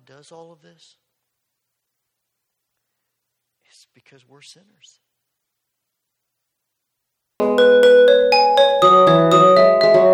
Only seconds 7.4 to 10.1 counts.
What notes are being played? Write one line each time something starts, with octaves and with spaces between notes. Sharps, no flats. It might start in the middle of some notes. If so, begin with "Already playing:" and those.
Already playing: G#3 B3
B4
B4
C#5
G#5
C#5
F#3 D#6
E3 C#5
F#3 D#6
G#3 E5
G#3 E5
F#3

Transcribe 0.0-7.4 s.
does all of this is because we're sinners.